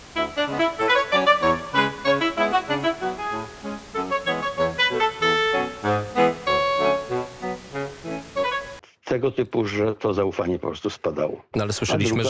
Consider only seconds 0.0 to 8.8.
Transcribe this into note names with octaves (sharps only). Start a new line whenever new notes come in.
D2 E4
D4
C#3 G#3 B3
E4
A2 A4
B4
C#5
F#3 C#4 D5
D5
E2 C#5
C#3 G#3 B4
C#3 C#5
E4
G#3 B3 E4
F#4
C#3 D4
E4
F#3 B3 F#4
G#4
A2
G#3 C#4
F#2 A4
C#5
E3 G#3 B3 C#5
C#5
E2 C#5
B4
B2 A3
A4
E2 A4
B2 F#3 C#4
G#2
E3 G#3 B3
D2 C#5
D3 F#3 A3 C#4
B2
F#3 B3
C#3
E3 A3 C#4
F#2 C#5
B4
C#5